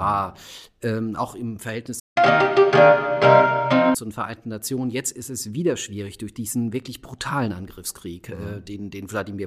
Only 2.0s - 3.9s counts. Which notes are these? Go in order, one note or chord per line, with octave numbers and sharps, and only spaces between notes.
F4
D#3 A#3 D#4 G4
G4
G4
D#3 A#3 D4 G#4
C3 G3 A#3 D#4 A#4
F3 C4 D#4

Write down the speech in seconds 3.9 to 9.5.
zu den Vereinten Nationen. Jetzt ist es wieder schwierig durch diesen wirklich brutalen Angriffskrieg, äh, den, den Wladimir